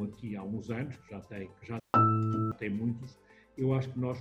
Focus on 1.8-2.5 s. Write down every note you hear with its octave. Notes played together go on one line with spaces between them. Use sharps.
A2 E6
A2